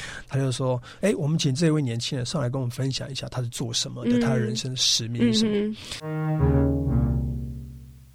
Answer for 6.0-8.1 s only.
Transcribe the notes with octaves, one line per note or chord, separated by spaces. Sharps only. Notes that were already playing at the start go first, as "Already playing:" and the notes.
Already playing: D#3
D#2 C#3
C2 A#2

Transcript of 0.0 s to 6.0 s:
他就说：“哎，我们请这位年轻人上来跟我们分享一下他是做什么的，他的人生使命是什么。”